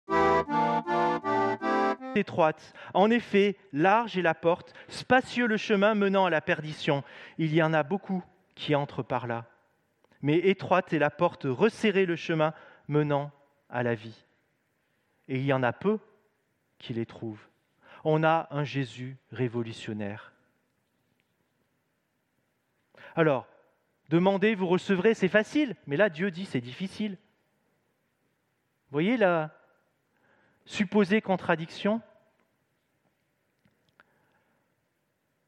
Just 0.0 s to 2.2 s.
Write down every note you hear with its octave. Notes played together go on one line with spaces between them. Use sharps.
E2 E3 A3 E4 G4
E3 A#3 D4
E3 A#3 D4 F4
A#2 A3 D4 G4
D3 A3 C4 E4 G4
C4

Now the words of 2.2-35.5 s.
étroite. En effet, large est la porte, spacieux le chemin menant à la perdition. Il y en a beaucoup qui entrent par là. Mais étroite est la porte, resserrez le chemin menant à la vie. Et il y en a peu qui les trouvent. On a un Jésus révolutionnaire. Alors, demandez, vous recevrez, c'est facile, mais là Dieu dit c'est difficile. Vous voyez la supposée contradiction?